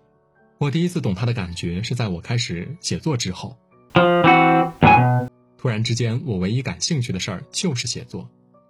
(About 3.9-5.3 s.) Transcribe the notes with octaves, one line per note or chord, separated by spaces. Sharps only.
F3
E3 C4 F#4
E2 A2 E3 F#3 G#5
B2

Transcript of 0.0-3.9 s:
我第一次懂他的感觉，是在我开始写作之后。